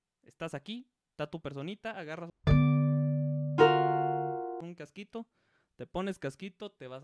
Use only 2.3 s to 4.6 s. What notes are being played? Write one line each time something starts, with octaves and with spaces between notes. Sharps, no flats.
D3 B3 D5
F4 F#4 A#4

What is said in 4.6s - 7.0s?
un casquito, te pones casquito, te vas